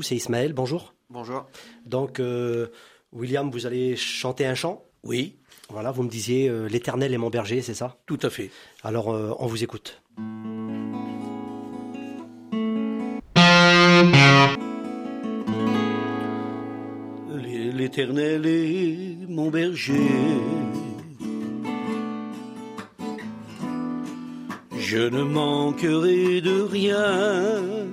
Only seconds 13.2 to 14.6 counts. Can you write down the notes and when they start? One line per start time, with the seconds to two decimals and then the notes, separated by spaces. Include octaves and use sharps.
13.36 F3
14.13 C#3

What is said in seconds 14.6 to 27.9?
L'Éternel est mon berger. Je ne manquerai de rien,